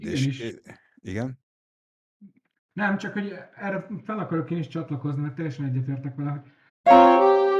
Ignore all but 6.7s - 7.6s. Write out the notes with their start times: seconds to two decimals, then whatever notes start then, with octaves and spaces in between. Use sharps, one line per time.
6.86 C4 F4 C#5 F5 A#5
7.18 G4